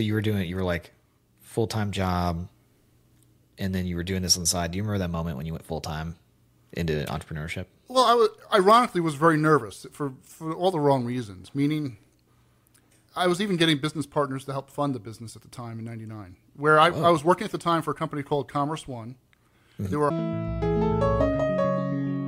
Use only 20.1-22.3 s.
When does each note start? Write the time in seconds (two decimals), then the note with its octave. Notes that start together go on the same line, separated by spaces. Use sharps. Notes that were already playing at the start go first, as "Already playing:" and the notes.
Already playing: E3 E4
20.19 A3
20.33 A2
20.47 B1
20.62 E3 G#4
20.76 A3
20.81 A4
20.91 A2
21.01 B1 C#5
21.20 C#4 D#5
21.35 C#3 D#5
21.49 F#3
21.58 C#5
21.64 C#3
21.78 C#4
21.92 C#3
22.07 F#3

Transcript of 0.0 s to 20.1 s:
you were doing it, you were like full time job, and then you were doing this on the side? Do you remember that moment when you went full time into entrepreneurship? Well, I was, ironically was very nervous for, for all the wrong reasons. Meaning, I was even getting business partners to help fund the business at the time in '99. Where I, I was working at the time for a company called Commerce One. They were